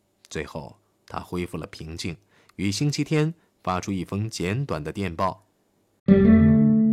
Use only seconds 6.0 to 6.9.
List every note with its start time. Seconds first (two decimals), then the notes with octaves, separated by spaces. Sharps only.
6.08 F1 G3
6.24 F2 A3
6.39 D3
6.56 D3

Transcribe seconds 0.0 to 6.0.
最后，他恢复了平静，于星期天发出一封简短的电报